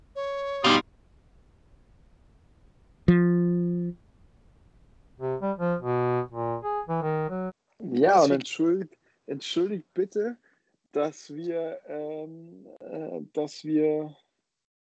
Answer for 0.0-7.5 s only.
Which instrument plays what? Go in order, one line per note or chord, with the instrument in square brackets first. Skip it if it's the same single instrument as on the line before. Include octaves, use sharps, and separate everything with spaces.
[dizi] C#5
[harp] B2 D#4 C6 [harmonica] G3 F5 D#6 [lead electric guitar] F4 G4
[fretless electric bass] F3
[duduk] C3
G3
F3
B2
A#2
G#4
E3
D#3
F#3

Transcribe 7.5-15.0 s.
Ja, und entschuldigt, entschuldigt bitte, dass wir, ähm, äh, dass wir,